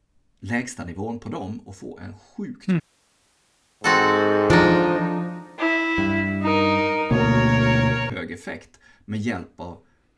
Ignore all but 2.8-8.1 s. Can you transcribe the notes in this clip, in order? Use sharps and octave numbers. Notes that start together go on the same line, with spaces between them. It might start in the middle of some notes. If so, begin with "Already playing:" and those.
G#2 C4 F#4 A4
F3 D4 D#4
E4
G2
D#4 A#4
D2 B2 A#3 A#4 C#5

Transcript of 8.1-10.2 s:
hög effekt med hjälp av